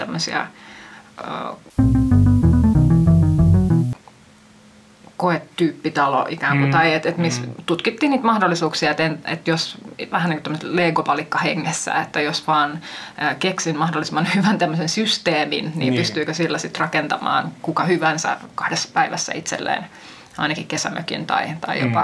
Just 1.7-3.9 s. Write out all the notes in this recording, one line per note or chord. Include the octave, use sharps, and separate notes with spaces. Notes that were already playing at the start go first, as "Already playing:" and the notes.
B1 A2 C4
C4
G1 G2 B3
B3
E1 E2 B2 E3
B3
A3
B1 B2 D#3
E3
F#1 F#2 E3
D#3
G1 F#2 E3
F#3
B2 E3